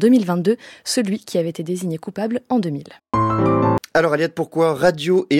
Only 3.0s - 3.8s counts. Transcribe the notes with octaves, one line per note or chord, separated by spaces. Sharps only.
A2 C6
E6
E3 G3 C4
D6
A2 A5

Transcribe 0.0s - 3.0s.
2022 celui qui avait été désigné coupable en 2000.